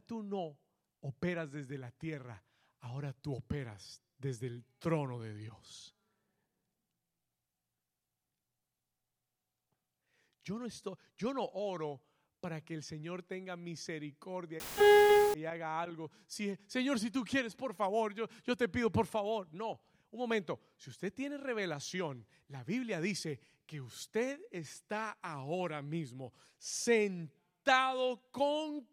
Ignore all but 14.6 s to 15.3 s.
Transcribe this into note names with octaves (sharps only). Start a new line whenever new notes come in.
G#4